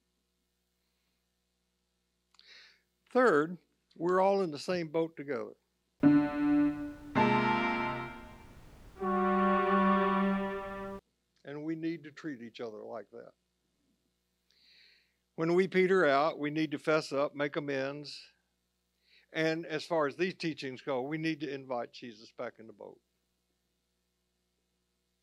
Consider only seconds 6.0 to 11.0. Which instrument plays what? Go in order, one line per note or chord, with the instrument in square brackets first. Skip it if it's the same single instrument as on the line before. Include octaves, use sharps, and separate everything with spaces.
[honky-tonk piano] D3
[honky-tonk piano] C3 G#3 A5 [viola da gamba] A#3 F4 A#4
[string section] G3 [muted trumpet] F#4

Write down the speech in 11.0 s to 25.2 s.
and we need to treat each other like that. When we peter out, we need to fess up, make amends, and as far as these teachings go, we need to invite Jesus back in the boat.